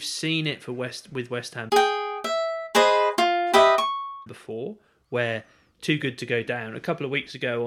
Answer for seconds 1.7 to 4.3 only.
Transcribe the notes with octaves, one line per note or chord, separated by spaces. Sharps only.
G#4 G5
E5
G#4 B4 C5 D#5
F4
G4 B4 D#5 E5
C#6